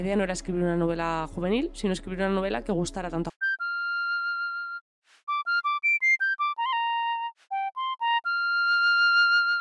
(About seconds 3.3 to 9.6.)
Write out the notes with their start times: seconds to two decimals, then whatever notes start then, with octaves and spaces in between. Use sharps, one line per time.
3.41 G6
3.60 F6
5.28 D6
5.46 F6
5.64 D6
5.83 D7
6.02 C7
6.20 G6
6.39 D6
6.58 A#5
6.66 C6
6.73 A#5
7.51 G5
7.76 C6
8.01 A#5
8.25 F6